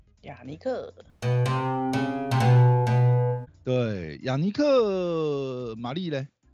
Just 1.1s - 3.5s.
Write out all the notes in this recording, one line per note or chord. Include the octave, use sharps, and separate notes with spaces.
B2
C3
C#3
C3
B2
B2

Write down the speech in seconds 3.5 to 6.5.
对，雅尼克，玛丽嘞，